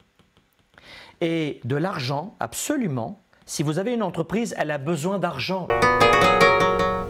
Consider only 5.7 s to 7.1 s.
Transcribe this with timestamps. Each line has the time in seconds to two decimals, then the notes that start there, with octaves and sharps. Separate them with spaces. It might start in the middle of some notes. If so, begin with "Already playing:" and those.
Already playing: A#2 F#4
5.82 B3
6.00 A#2 G#4
6.13 F#4
6.21 F#3 G#4
6.41 F#3 A#4
6.60 F#3
6.79 F#3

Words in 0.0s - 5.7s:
et de l'argent, absolument. Si vous avez une entreprise, elle a besoin d'argent.